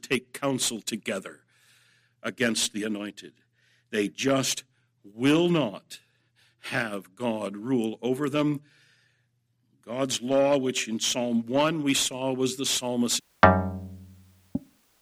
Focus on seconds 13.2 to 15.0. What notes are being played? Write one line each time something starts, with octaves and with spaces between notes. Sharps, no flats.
F#2 G3 D#4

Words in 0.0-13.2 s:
take counsel together against the anointed. They just will not have God rule over them. God's law, which in Psalm 1 we saw was the psalmist's